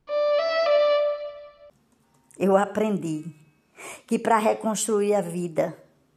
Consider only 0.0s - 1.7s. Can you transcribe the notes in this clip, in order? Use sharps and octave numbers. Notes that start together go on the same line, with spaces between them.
D5
E5
D5